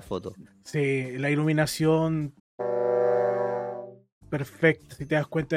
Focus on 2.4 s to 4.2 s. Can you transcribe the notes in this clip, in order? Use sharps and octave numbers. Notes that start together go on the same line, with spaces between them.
B2 G3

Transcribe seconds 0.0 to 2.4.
foto. Sí, la iluminación